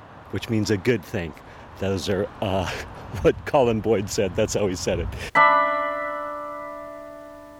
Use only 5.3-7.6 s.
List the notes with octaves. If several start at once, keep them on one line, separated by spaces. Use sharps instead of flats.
D4 E5 B5